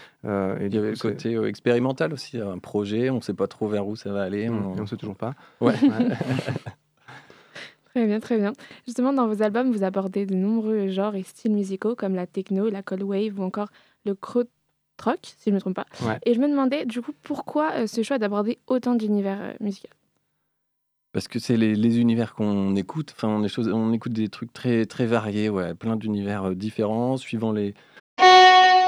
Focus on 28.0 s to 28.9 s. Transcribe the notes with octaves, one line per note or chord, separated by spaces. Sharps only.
F#4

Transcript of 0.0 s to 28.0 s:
euh, et Il y avait coup, le côté euh, expérimental aussi, un projet, on ne sait pas trop vers où ça va aller. Mm, on- on sait toujours pas. Ouais. Très bien, très bien. Justement, dans vos albums, vous abordez de nombreux genres et styles musicaux comme la techno, la cold wave ou encore le krautrock, si je ne me trompe pas. Ouais. Et je me demandais du coup pourquoi euh, ce choix d'aborder autant d'univers euh, musicaux. Parce que c'est les, les univers qu'on écoute. Enfin, on, est choses- on écoute des trucs très, très variés, ouais, plein d'univers euh, différents, suivant les-